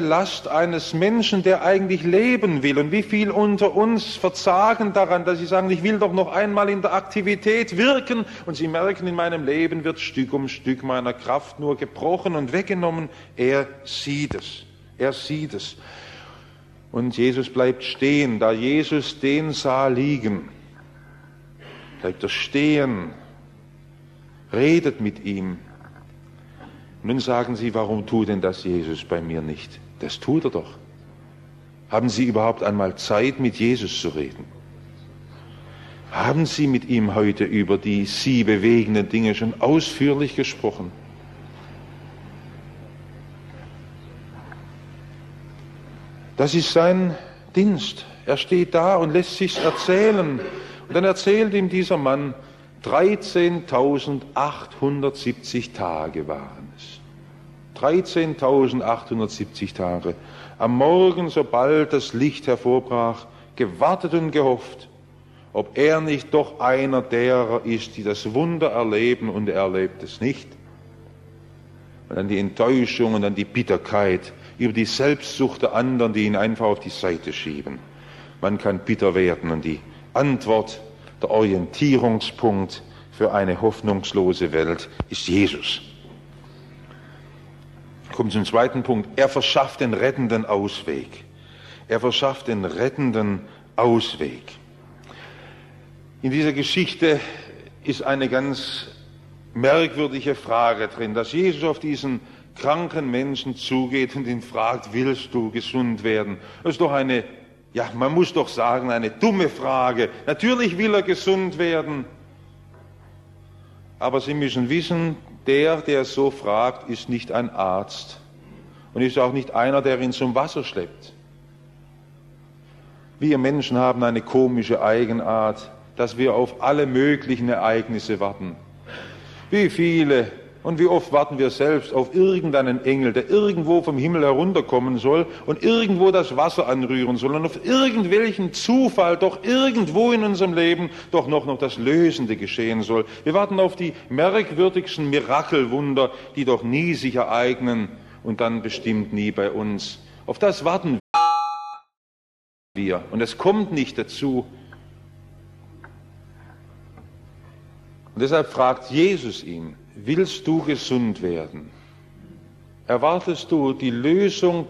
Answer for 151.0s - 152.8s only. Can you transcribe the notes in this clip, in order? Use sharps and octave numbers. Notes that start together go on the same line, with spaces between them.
G#5 D6 E6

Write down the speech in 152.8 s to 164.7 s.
wir und es kommt nicht dazu. Und deshalb fragt Jesus ihn, willst du gesund werden? Erwartest du die Lösung